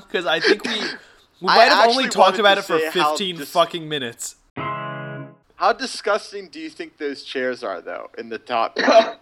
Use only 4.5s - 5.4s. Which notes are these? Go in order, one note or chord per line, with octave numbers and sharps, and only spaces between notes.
C#3 E3 G#3 E5 C6